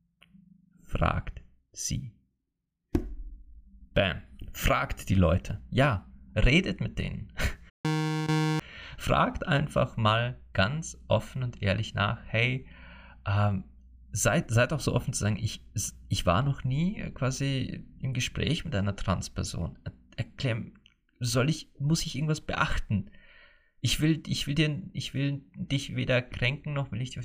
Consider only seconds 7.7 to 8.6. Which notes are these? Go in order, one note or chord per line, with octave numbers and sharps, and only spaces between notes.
D#3
D#3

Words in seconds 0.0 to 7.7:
fragt sie. Bam. Fragt die Leute. Ja, redet mit denen.